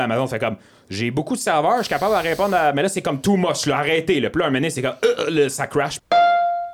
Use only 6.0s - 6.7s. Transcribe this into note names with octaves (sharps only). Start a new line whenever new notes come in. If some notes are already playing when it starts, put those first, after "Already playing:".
F5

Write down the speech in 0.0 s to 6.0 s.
Là, Amazon fait comme j'ai beaucoup de serveurs, je suis capable de répondre à. Mais là, c'est comme too much. Là, arrêtez. Là. Puis là, un c'est comme euh, euh, là, ça crash.